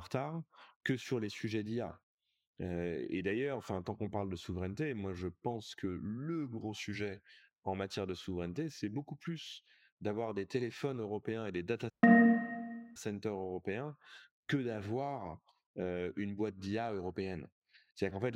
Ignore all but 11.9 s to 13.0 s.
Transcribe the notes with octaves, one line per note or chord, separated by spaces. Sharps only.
A#3 A#6